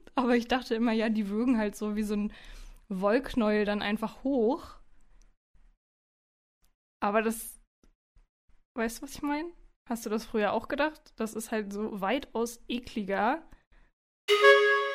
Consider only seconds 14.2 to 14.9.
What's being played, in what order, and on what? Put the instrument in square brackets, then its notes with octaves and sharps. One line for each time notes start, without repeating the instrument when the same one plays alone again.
[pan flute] G#4
[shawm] C#5